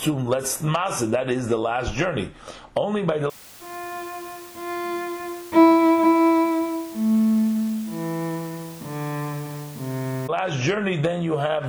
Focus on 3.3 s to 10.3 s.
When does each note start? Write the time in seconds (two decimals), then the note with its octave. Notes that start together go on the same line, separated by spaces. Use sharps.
3.63 F4
4.58 F4
5.53 E4
5.99 E4
6.94 A3
7.89 E3
8.84 D3
9.78 C3